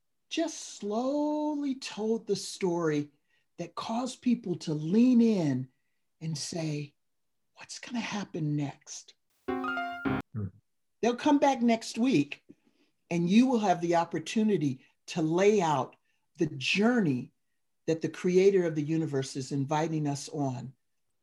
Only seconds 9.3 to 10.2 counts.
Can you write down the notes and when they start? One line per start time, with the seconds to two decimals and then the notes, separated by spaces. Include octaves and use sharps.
9.48 C4 F#4
9.64 D#6 F6
9.77 F5
10.05 C#2 G#2 C3